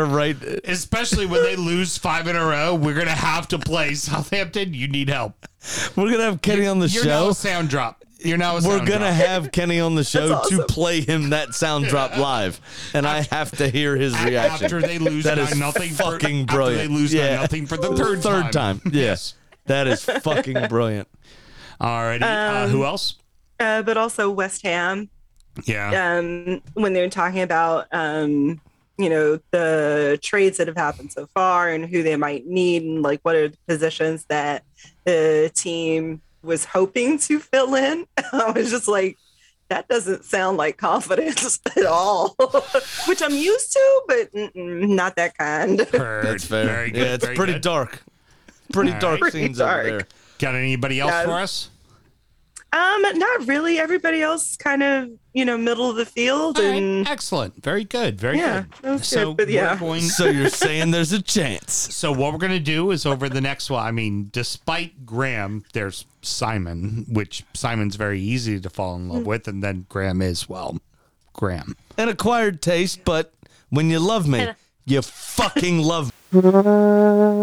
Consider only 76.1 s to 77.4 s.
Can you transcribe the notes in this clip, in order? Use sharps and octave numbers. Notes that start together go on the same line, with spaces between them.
F#3
F#3
G3
G#3